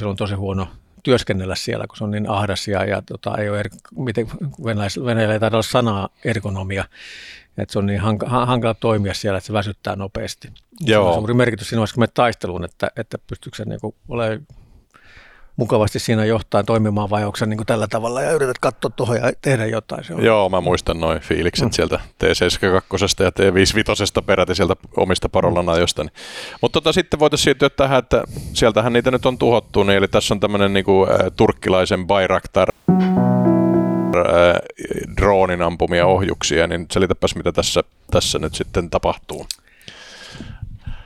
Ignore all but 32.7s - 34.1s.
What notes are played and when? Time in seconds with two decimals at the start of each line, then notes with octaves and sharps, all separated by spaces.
32.88 F#3
33.17 B2
33.45 E4
33.74 E4